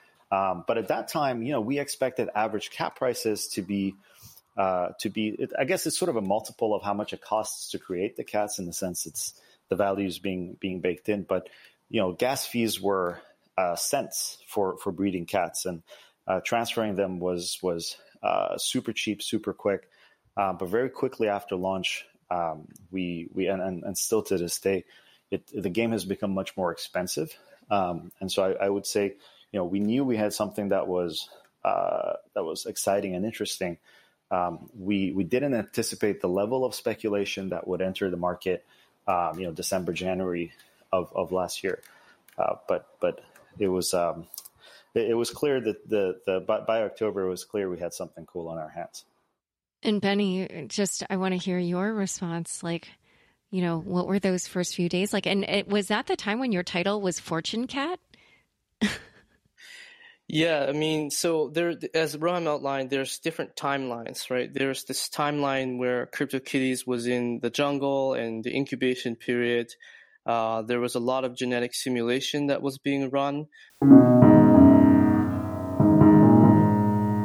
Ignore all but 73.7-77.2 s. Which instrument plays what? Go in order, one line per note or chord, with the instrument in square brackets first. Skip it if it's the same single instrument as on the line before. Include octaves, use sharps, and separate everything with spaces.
[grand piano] C#3
B2
G#2
F#2
G#2
G#2
A#2
G#2